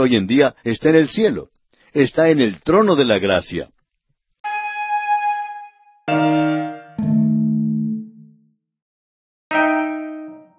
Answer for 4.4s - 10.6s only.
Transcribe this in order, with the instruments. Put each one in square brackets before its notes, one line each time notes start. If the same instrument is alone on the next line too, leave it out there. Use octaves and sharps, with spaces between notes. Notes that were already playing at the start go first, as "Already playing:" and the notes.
[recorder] G#5
[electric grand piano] D#3 D5 F5 E7
[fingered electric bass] D#3 A3
[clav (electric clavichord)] D#4 E5 G5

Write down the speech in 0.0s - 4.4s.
hoy en día está en el cielo, está en el trono de la gracia.